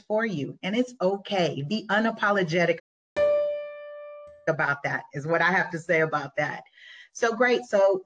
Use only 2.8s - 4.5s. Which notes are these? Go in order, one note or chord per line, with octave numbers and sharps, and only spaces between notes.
D5